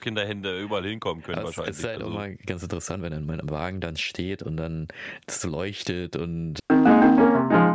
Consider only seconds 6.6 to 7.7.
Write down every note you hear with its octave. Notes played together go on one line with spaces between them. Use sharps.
D#3 C4
G#3 A#3 D#4
D#3 C4
A#3 C#4
C3
F3 G#3 D#4